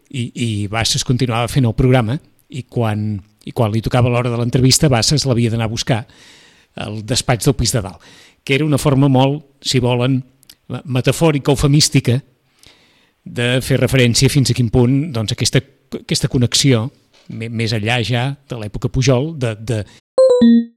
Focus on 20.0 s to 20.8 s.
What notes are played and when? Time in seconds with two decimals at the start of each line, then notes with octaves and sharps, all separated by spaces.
20.18 C5
20.30 B4
20.41 A#3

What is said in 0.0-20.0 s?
i, i Bassas continuava fent el programa i quan, i quan li tocava l'hora de l'entrevista Bassas l'havia d'anar a buscar al despatx del pis de dalt, que era una forma molt, si volen, metafòrica o famística de fer referència fins a quin punt doncs, aquesta, aquesta connexió més enllà ja de l'època Pujol de, de,